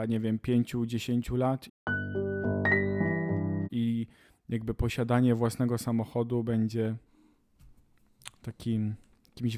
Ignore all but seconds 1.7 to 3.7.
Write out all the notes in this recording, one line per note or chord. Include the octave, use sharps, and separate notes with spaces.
G1 F#6
G3
G1
A#6
G3 B6
E3
G2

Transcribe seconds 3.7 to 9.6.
i jakby posiadanie własnego samochodu będzie takim jakimś